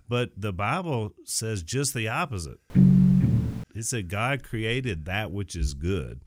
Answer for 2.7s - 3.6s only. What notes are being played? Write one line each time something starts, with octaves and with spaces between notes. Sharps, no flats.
B1 C#3 F#3
D#1 A#1 A2